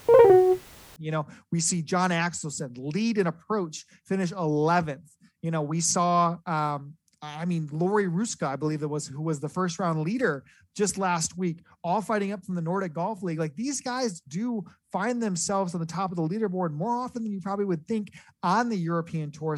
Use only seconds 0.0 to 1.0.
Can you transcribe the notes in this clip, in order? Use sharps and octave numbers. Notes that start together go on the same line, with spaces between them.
A#4
C5
A#4
G4
F#4